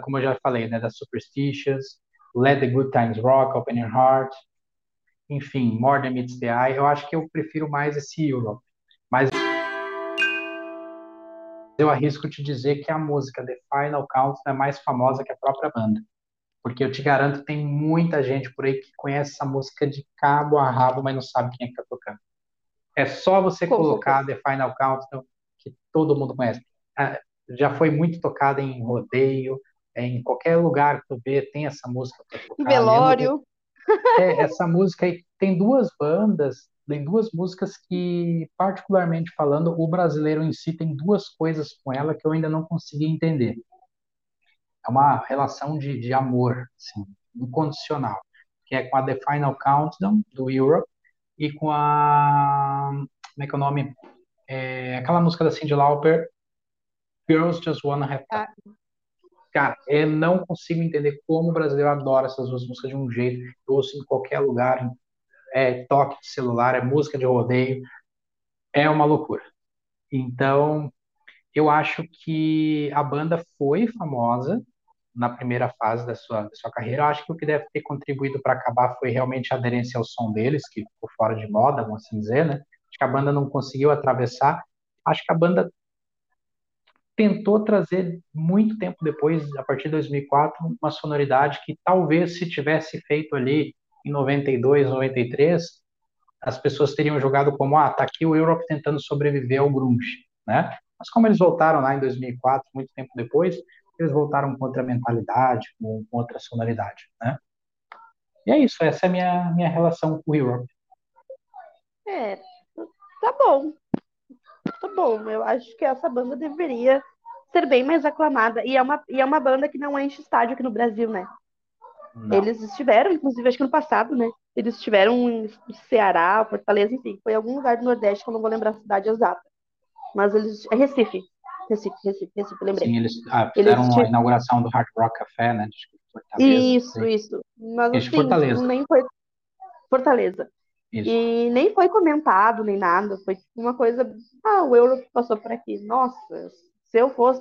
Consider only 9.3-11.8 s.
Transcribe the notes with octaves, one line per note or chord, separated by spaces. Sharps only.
A3 E4 G4
G6 D#7 F7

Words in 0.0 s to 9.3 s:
como eu já falei, né, das Superstitious, Let the Good Times Rock, Open Your Heart, enfim, More Than Meets the Eye. Eu acho que eu prefiro mais esse Europe, mas